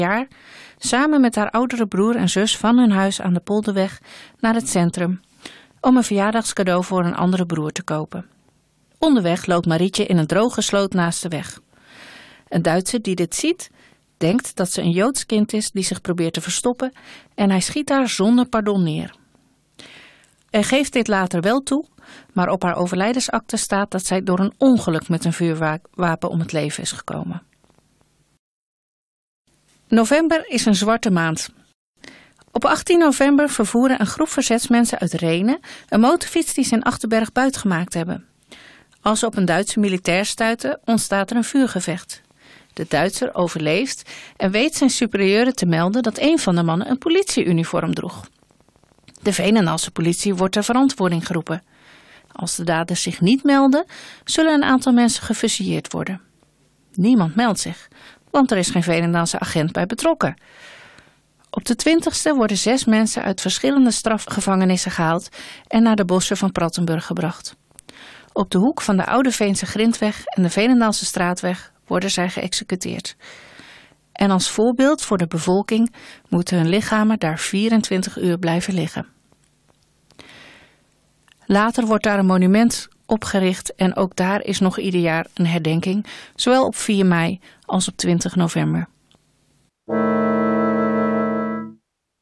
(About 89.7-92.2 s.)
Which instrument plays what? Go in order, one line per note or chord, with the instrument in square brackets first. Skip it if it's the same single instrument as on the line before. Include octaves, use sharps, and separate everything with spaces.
[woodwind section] A2 D#3 A3 E4